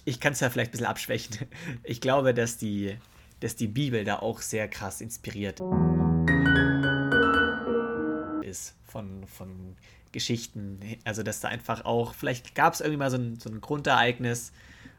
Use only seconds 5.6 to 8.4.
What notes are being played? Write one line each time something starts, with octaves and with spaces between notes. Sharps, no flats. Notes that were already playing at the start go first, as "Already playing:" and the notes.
Already playing: F#3
E2
E2
C#3 A#6
F#6
C#3 G#6
C#4 F#6
A#3 F#6
E6
F#6
A#3
A#3
D#4
D#4